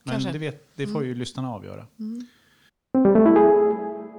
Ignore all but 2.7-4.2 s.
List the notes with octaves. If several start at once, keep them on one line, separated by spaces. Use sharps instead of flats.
C4
G3
A3
E4
G#4